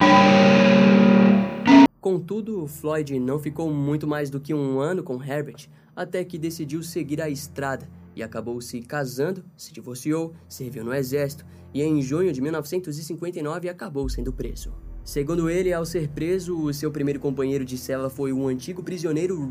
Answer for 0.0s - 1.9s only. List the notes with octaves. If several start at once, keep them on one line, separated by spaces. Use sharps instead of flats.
G3 A#3 D4 C#5 G5
A3 B3 C#4 E5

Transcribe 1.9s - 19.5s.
Contudo, Floyd não ficou muito mais do que um ano com Herbert até que decidiu seguir a estrada e acabou se casando, se divorciou, serviu no exército e em junho de 1959 acabou sendo preso. Segundo ele, ao ser preso, o seu primeiro companheiro de cela foi o antigo prisioneiro